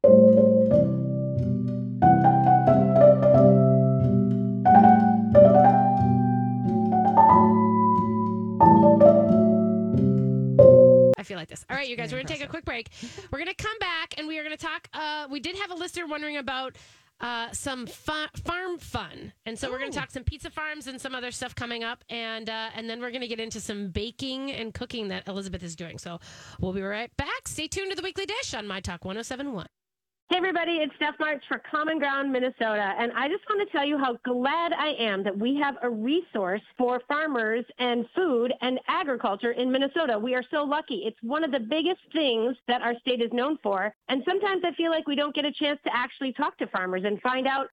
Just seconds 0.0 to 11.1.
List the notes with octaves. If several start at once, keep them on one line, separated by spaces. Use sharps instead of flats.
A2 G3 C5
C5
C3 E3 G3 D5
B2 G3
C3 E3 G3 F#5
G5
F#5
C3 G3 E5
E5
D5
D5
C3 G3 E5
B2 G3
A2 G3 F#5
G5
F#5
B2 G3 D5
E5
F#5
G5
B2 G3
A2 F#3
F#5
G5
A5
A2 F#3 B5
A2 F#3
A2 E3 G3 A5
D5
D5
E5
A2 F#3
C3 G3
B2 F#3 C5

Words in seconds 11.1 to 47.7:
I feel like this. All right, you guys, we're going to take a quick break. We're going to come back and we are going to talk. Uh, we did have a listener wondering about uh, some fa- farm fun. And so we're going to talk some pizza farms and some other stuff coming up. And, uh, and then we're going to get into some baking and cooking that Elizabeth is doing. So we'll be right back. Stay tuned to the weekly dish on My Talk 1071. Hey everybody, it's Steph March for Common Ground Minnesota, and I just want to tell you how glad I am that we have a resource for farmers and food and agriculture in Minnesota. We are so lucky. It's one of the biggest things that our state is known for, and sometimes I feel like we don't get a chance to actually talk to farmers and find out